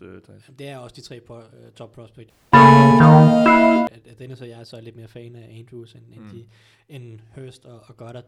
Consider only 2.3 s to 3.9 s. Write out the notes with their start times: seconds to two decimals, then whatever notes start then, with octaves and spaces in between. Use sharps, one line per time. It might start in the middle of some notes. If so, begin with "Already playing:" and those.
2.53 C#3 A3 A#3 G#5 B5 A6
3.00 D#3 D#5 F5
3.46 E4 F#6 C7 E7